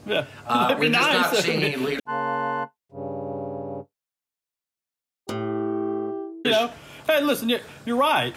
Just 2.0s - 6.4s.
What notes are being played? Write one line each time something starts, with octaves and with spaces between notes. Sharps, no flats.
C#3 A#3 A5 C6 F#6
G2 C#3
A2 G4